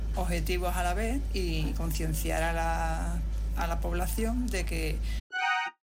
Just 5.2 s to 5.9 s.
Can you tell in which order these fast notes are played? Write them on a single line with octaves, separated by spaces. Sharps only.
F#6 F#5 G5 D#6 A#5